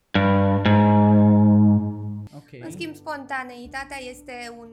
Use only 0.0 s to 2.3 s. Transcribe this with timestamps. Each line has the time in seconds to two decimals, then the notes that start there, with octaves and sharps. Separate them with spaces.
0.15 G2
0.66 G#2